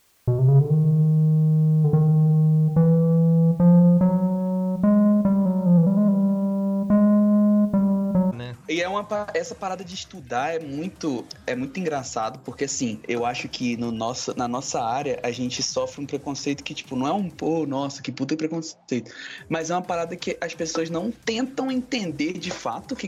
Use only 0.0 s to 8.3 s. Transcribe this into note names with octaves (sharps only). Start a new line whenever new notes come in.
B2
C3
C#3
D3
D#3
D3
D#3
E3
F3
F#3
G#3
G3
F#3
F3
E3
G3
G#3
G3
G#3
G3
F#3